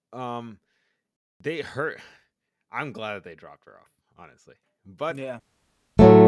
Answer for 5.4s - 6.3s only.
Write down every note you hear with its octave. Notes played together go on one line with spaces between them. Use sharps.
A2 F#3 A3